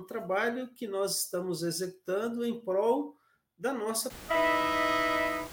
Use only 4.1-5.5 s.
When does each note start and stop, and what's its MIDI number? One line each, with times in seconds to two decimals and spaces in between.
4.31 5.40 63
4.31 5.40 64
4.31 5.40 71
4.31 5.40 75
4.31 5.40 76